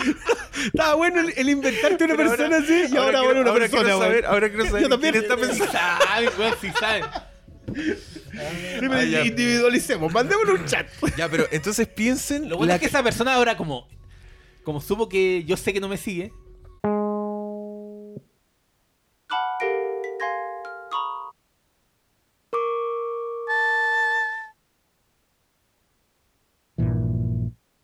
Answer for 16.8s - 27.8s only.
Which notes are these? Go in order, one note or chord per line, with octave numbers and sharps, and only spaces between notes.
G#3
F#5 A5 B5 D6 F6 F#6
G4 A4 A#4 F5 A#6 D7
B6
F5 G#5 C6 G#6 A#6
F6
A#5 B5 C#6 D#6
A#4 C#6 D6
A5
A#1 G2 A#2 E3